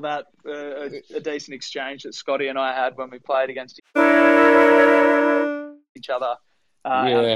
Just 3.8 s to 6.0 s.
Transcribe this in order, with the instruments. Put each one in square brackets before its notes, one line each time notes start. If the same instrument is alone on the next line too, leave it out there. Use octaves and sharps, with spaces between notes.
[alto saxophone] D4 [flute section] E4 A#4 C#5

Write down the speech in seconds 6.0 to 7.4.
each other uh, out Yeah.